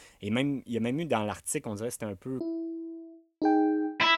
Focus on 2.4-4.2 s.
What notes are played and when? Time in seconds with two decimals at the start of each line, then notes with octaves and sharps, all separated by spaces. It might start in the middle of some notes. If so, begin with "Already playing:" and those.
2.41 E4
3.42 D#4 G#4 G5
4.01 E4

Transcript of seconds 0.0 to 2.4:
Et même, il y a même eu dans l'article, on dirait que c'était un peu